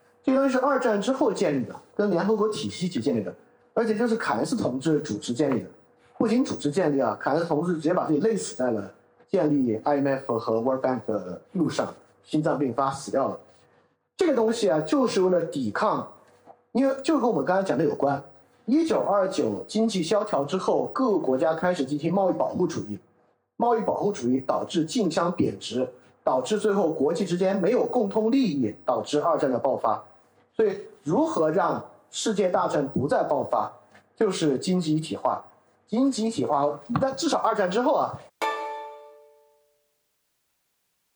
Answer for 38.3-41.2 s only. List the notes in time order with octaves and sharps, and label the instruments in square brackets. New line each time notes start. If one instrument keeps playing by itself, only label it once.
[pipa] A4 D5 A5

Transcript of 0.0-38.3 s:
这东西是二战之后建立的，跟联合国体系一起建立的，而且就是凯恩斯同志主持建立的。不仅主持建立啊，凯恩斯同志直接把自己累死在了 建立 IMF 和 World Bank 的路上，心脏病发死掉了。这个东西啊，就是为了抵抗，因为就跟我们刚才讲的有关。一九二九经济萧条之后，各个国家开始进行贸易保护主义，贸易保护主义导致竞相贬值，导致最后国际之间没有共通利益，导致二战的爆发。所以，如何让世界大战不再爆发，就是经济一体化。经济一体化，但至少二战之后啊，